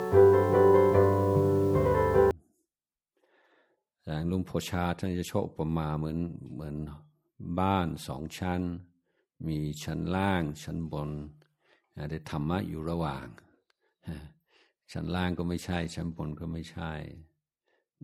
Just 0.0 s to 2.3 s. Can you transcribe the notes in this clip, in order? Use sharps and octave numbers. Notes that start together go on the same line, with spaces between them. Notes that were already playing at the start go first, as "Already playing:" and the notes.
Already playing: F#3 A4
G2 G4 B4
A4 C5
F#3 B4 D5
A4 C5
G2 B4 D5
D3
D2 C5
B4
A4 C5
G3 G4 B4